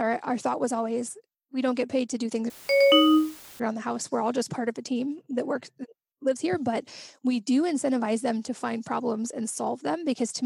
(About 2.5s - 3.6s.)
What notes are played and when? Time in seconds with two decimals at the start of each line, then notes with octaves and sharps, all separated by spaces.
2.69 C#5
2.81 C#5
2.92 D#4